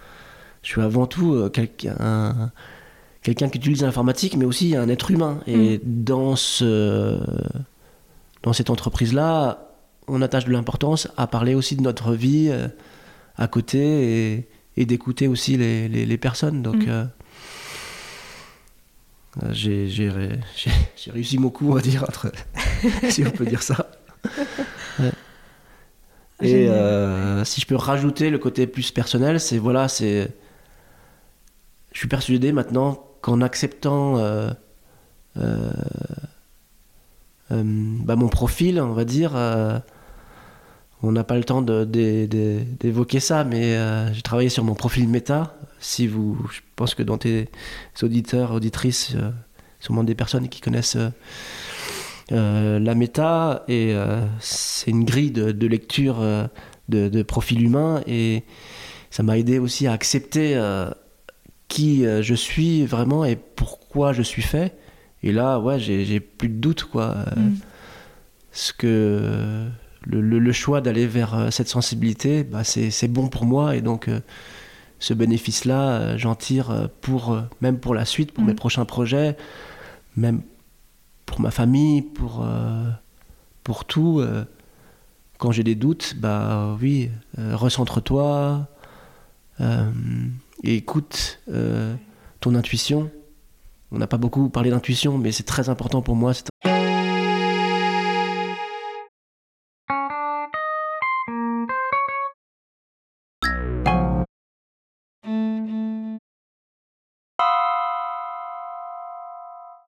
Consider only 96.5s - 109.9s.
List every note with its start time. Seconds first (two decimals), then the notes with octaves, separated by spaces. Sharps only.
96.65 F#3 G#4 A#4
99.90 C#4
100.10 D4
100.54 D#5
101.02 C6
101.28 A#3
101.69 C5
101.93 C#5
102.08 C#5
103.42 B1 E6 G#6 A#6
103.86 C#2 F3 F#5 G#5 C#6
105.23 A3
105.68 A3
107.39 F5 F#5 B5 C6 D#6 E6